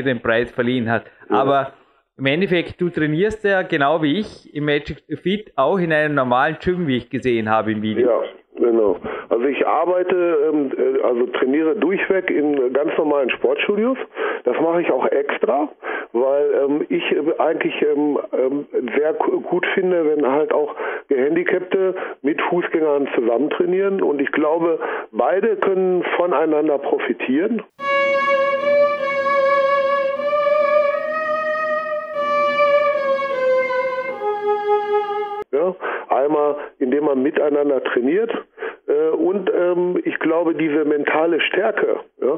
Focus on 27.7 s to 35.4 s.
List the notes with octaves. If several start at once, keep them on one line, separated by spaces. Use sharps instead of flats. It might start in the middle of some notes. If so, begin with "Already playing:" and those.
C#5
D5
C#5
D5
D#5
D5
C#5
C5
G#4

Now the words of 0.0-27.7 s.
den Preis verliehen hat. Aber im Endeffekt, du trainierst ja genau wie ich im Magic Fit auch in einem normalen Gym, wie ich gesehen habe im Video. Ja, genau. Also ich arbeite, ähm, äh, also trainiere durchweg in ganz normalen Sportstudios. Das mache ich auch extra, weil ähm, ich äh, eigentlich ähm, sehr gut finde, wenn halt auch Gehandicapte mit Fußgängern zusammen trainieren. Und ich glaube, beide können voneinander profitieren.